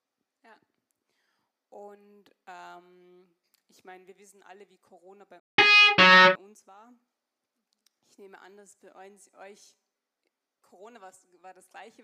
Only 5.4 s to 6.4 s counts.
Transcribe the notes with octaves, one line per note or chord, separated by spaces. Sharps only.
G#4
F#3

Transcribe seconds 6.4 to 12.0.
uns war. Ich nehme an, dass bei euch Corona war, war das gleiche